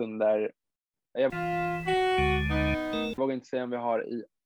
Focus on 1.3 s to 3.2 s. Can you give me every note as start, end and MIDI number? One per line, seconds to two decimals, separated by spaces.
1.32 1.94 52
1.32 1.78 65
1.86 2.37 66
2.18 2.74 38
2.18 2.74 50
2.18 2.74 56
2.50 3.06 59
2.50 3.06 63
2.93 3.13 57
2.93 3.13 70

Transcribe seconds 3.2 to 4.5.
vågar inte säga om vi har i